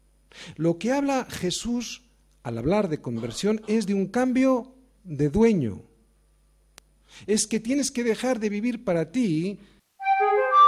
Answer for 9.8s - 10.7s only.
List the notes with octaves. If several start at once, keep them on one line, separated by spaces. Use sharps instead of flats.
G5
G#4
C5
D6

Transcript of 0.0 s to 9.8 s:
Lo que habla Jesús al hablar de conversión es de un cambio de dueño. Es que tienes que dejar de vivir para ti